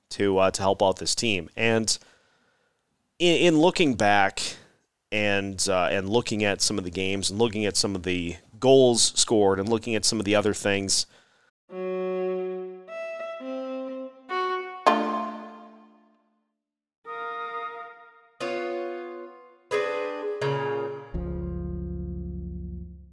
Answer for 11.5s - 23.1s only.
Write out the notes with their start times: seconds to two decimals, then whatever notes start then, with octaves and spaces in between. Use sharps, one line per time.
11.71 F#3
12.89 E5
13.42 C4
14.30 F#4
14.87 A3 D4 F4
17.07 A#4 F5 D#6
18.40 B3 F4 C#5
19.71 C4 D4 G#4 B4
20.42 A#2 C#3 A#4
21.14 F#1 C#2 F3